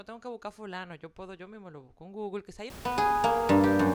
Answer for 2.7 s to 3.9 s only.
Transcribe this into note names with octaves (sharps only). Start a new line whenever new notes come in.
B3
G#4
A#3
G2
G4
F#2